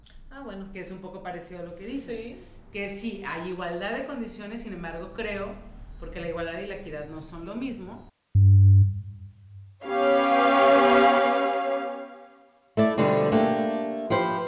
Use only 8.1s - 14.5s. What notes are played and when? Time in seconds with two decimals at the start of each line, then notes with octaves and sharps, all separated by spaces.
8.35 G2
9.86 B3 C#4 G4 C#5 F5
12.77 A3 E4 D5
12.97 B2 D3 F3 G3 C4
13.32 A3 A#3 D4 G4
14.10 F3 G4 B4 C5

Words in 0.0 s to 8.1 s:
Ah, bueno. Que es un poco parecido a lo que dices. Sí. Que sí, hay igualdad de condiciones, sin embargo, creo, porque la igualdad y la equidad no son lo mismo.